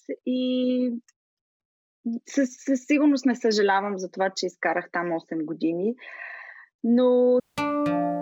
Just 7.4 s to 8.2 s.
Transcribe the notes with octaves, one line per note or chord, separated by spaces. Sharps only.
D4
F3